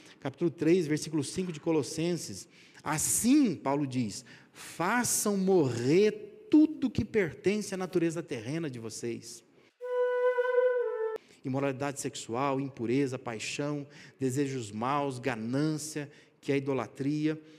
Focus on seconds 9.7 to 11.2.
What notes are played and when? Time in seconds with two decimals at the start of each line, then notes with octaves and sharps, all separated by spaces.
9.82 B4
10.77 B4
10.82 A4